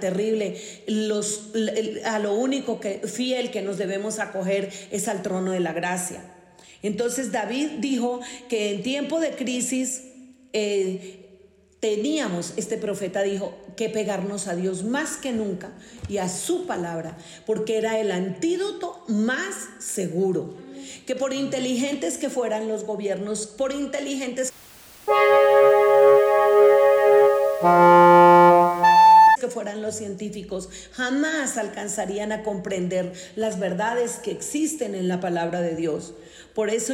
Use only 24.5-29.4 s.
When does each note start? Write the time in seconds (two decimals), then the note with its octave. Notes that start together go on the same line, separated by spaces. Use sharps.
25.07 G#4 C#5 D#5
27.63 F3
28.83 A5